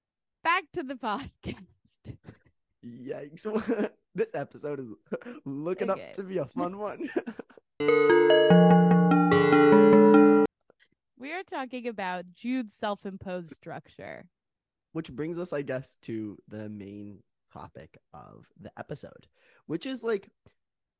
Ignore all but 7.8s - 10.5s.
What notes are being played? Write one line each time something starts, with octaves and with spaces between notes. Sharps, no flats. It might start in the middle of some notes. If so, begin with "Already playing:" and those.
Already playing: D3
A#4
F4
D#5
F3
F3
F3
D4
D3 G#4
D4
G#3
G#3
D4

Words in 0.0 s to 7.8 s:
Back to the podcast. Yikes. this episode is looking Okay. up to be a fun one.